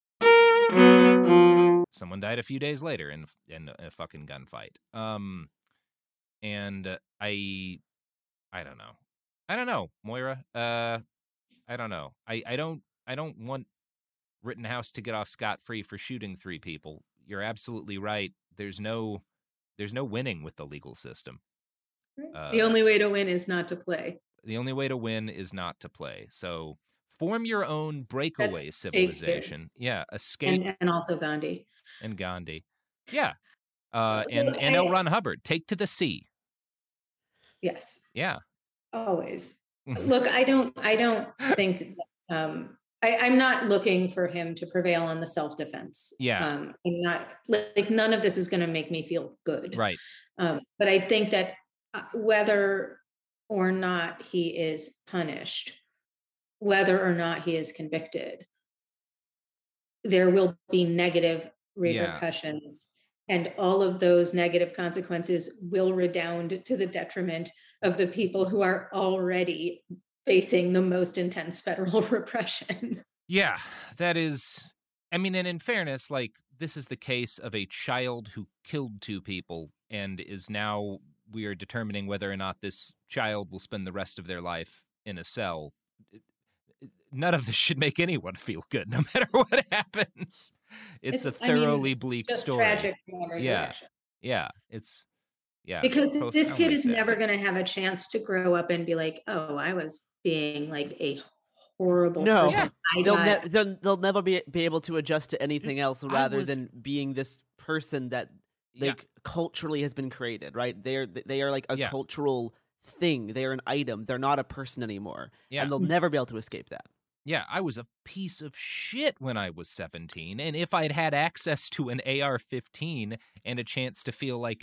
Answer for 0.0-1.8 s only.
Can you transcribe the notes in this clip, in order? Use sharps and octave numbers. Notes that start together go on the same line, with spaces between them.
A#4
F#3 B3
F3